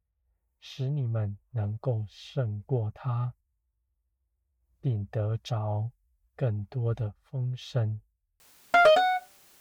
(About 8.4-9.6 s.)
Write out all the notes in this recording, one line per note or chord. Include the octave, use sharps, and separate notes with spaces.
F5
D#5
F#5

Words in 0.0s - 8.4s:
使你们能够胜过他，并得着更多的丰盛